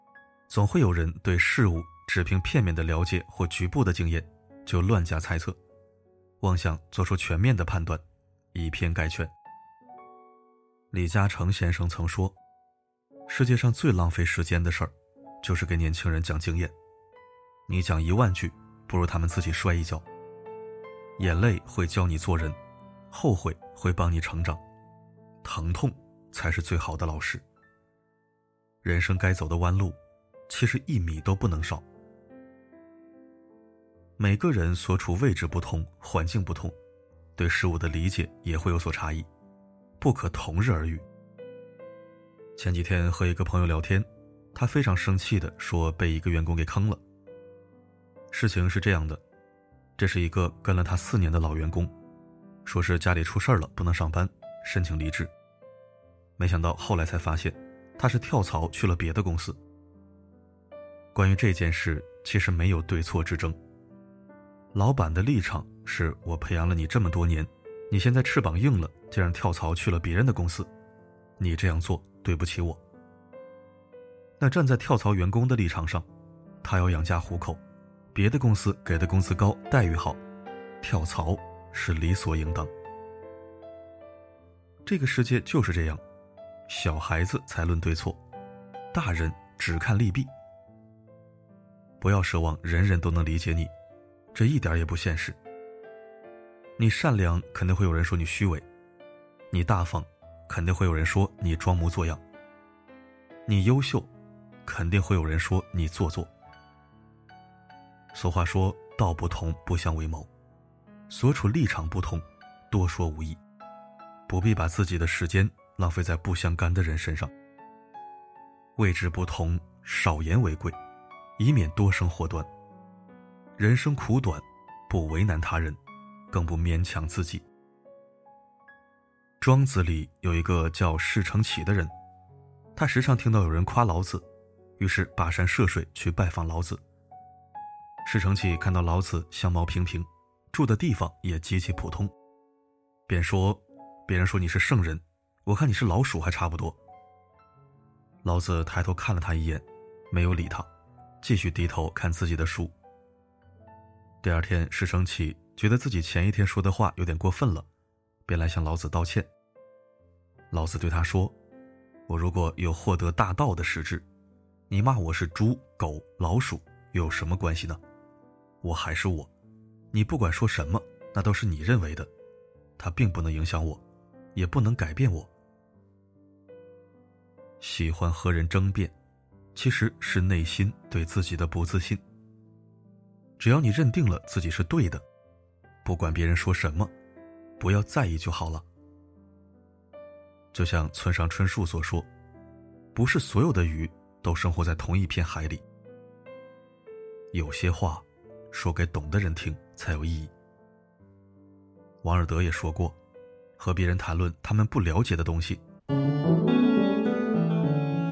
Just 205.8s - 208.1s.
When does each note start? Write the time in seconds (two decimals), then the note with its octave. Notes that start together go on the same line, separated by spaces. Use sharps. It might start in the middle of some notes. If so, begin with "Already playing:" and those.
205.89 C#3 D4
206.04 D3
206.24 E3
206.28 F#3
206.37 A3
206.47 B3 C#4
206.62 A3
206.77 G3
206.90 A3
207.05 G3 B3
207.15 A3
207.25 A3
207.34 E3 G3
207.50 A3
207.63 D3 C#4
207.92 E3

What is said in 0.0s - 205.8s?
总会有人对事物只凭片面的了解或局部的经验就乱加猜测，妄想做出全面的判断，以偏概全。李嘉诚先生曾说：“世界上最浪费时间的事儿，就是给年轻人讲经验。你讲一万句，不如他们自己摔一跤。眼泪会教你做人，后悔会帮你成长，疼痛才是最好的老师。人生该走的弯路，其实一米都不能少。每个人所处位置不同，环境不同，对事物的理解也会有所差异。”不可同日而语。前几天和一个朋友聊天，他非常生气的说被一个员工给坑了。事情是这样的，这是一个跟了他四年的老员工，说是家里出事了不能上班，申请离职。没想到后来才发现，他是跳槽去了别的公司。关于这件事，其实没有对错之争。老板的立场是我培养了你这么多年。你现在翅膀硬了，竟然跳槽去了别人的公司，你这样做对不起我。那站在跳槽员工的立场上，他要养家糊口，别的公司给的工资高，待遇好，跳槽是理所应当。这个世界就是这样，小孩子才论对错，大人只看利弊。不要奢望人人都能理解你，这一点也不现实。你善良，肯定会有人说你虚伪；你大方，肯定会有人说你装模作样；你优秀，肯定会有人说你做作。俗话说：“道不同，不相为谋。”所处立场不同，多说无益，不必把自己的时间浪费在不相干的人身上。位置不同，少言为贵，以免多生祸端。人生苦短，不为难他人。更不勉强自己。庄子里有一个叫释承启的人，他时常听到有人夸老子，于是跋山涉水去拜访老子。释承启看到老子相貌平平，住的地方也极其普通，便说：“别人说你是圣人，我看你是老鼠还差不多。”老子抬头看了他一眼，没有理他，继续低头看自己的书。第二天，释承启。觉得自己前一天说的话有点过分了，便来向老子道歉。老子对他说：“我如果有获得大道的实质，你骂我是猪、狗、老鼠又有什么关系呢？我还是我，你不管说什么，那都是你认为的，它并不能影响我，也不能改变我。喜欢和人争辩，其实是内心对自己的不自信。只要你认定了自己是对的。”不管别人说什么，不要在意就好了。就像村上春树所说：“不是所有的鱼都生活在同一片海里。有些话，说给懂的人听才有意义。”王尔德也说过，和别人谈论他们不了解的东西，